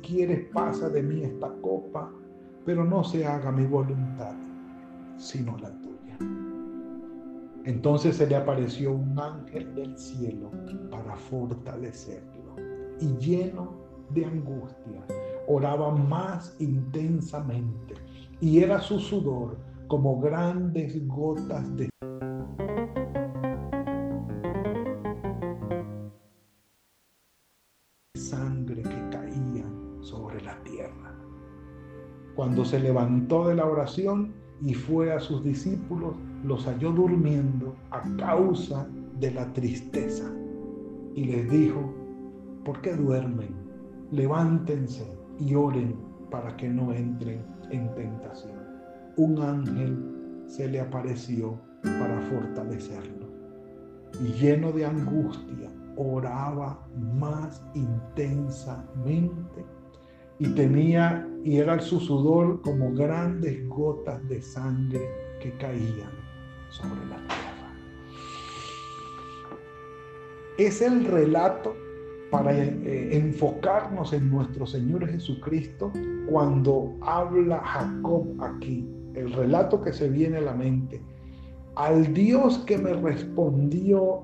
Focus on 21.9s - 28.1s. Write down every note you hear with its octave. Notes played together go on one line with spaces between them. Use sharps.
C3
C3
C#2
C#2 G3
G#3
C#2 A#3
C#2 C4
C3 C#4
C3
C4
C#2
A#1 C#4
A#1 C#4
A#1
G#2
A#1 F3
G3
G#2 G#3
A#3
G#2 C4
A#1 G#3
A#1 G3
A#1 F3
G#2
F3
G#2